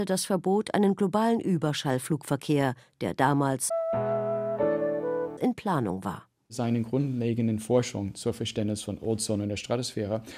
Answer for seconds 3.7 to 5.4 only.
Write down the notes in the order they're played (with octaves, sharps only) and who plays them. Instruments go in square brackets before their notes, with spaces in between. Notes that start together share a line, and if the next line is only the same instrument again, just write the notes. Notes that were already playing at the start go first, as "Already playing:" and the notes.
Already playing: [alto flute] E5
[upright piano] B2 G#3 B3
[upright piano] E3 A3 D4 A4 C#5 [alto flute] D5
[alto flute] D5
B4